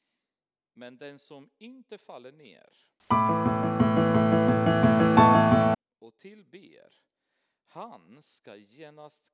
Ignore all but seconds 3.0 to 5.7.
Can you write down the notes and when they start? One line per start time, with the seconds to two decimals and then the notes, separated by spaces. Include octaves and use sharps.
3.10 A2 B5 D6
3.29 E3
3.45 A2
3.63 E3
3.80 A2
3.96 E3
4.14 A2
4.32 E3
4.48 A2
4.66 E3
4.83 A2
5.00 E3
5.17 A2 A5 C#6
5.34 E3
5.52 A2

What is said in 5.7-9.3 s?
och tillber, han ska genast